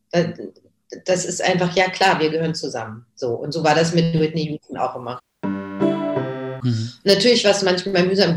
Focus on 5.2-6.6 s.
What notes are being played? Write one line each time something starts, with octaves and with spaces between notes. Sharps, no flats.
G2
D3 G3 E4
C3